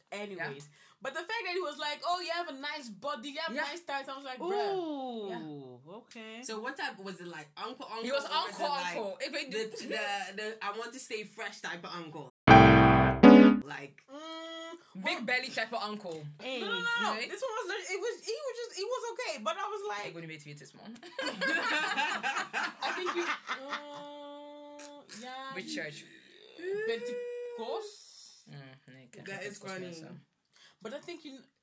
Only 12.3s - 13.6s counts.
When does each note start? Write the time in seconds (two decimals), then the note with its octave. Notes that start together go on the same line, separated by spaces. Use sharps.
12.47 C2 A2 G5
13.23 G#3 B3 C#4 D4